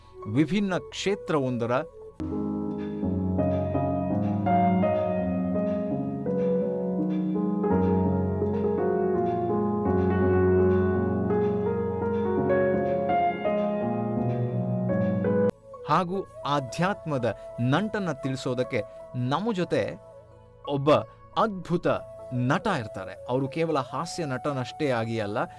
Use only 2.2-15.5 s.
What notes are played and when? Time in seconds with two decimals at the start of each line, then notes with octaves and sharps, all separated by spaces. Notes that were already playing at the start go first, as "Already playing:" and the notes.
Already playing: F2 D#3
2.31 G#3
2.67 D#3
3.02 F#2
3.38 C#3 D#5
3.74 C#3 D#5
4.10 G#2
4.46 F#3 F5
4.82 F#3 D#5
5.18 F2
5.54 G#3 D#5
5.91 C#3
6.26 F#3 B4
6.62 F#3
6.98 D#3
7.35 G#3
7.63 G#4
7.70 F#2 A#4
8.05 C#3
8.41 G#3 G#4
8.53 A#4
8.64 G#4
8.78 F3 F#4
9.14 A#2 F4
9.49 G#3
9.85 F#2 F#4
10.10 F#4
10.22 F#2
10.33 F#4
10.58 G#3
10.93 A#2
11.29 G#3 G#4
11.65 G#3 A#4
12.01 G#3 A#4
12.25 F#4
12.37 C#3
12.49 C#5
12.74 F3 C#5
13.09 F3 F5
13.45 G#3 D#5
13.81 A#2
14.17 B2
14.52 F#3
14.89 G#2 C#5
15.24 G#3 B4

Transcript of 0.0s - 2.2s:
ವಿಭಿನ್ನ ಕ್ಷೇತ್ರವೊಂದರ